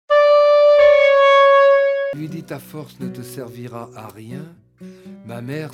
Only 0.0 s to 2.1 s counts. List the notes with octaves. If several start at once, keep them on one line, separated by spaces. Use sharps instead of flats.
D5
C#5